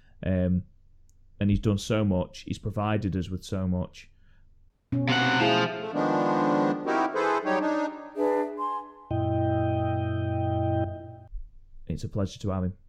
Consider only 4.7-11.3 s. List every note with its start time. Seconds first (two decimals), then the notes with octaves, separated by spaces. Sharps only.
4.92 B2 C#4
5.09 C3 F#5
5.40 F3 A3 E4 G#4
5.80 A3
5.94 D#3 F3 G#3 B3 D4
6.87 C4 D#4 E4 F#4 G4 A#4
7.15 E3 G#4 A4 B4 C5
7.45 F#3 G3 D#4 G4 C#5
7.61 D4 D#4
8.16 D4 G#4 B4 E5
8.57 G#5 C6
9.11 F#2 A#2 E4 D#5 G5